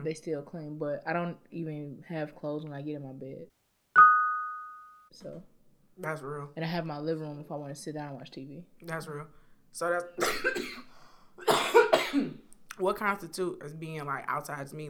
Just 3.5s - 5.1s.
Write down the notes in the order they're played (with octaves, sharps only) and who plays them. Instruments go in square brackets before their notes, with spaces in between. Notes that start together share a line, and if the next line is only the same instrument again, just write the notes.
[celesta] D#6 F#6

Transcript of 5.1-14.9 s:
So That's real. and I have my living room if I want to sit down and watch TV. That's real. So that's what constitutes as being like outside to me.